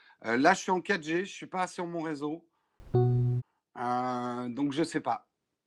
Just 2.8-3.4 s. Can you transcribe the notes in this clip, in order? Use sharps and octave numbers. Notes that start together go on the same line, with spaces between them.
B2 F#4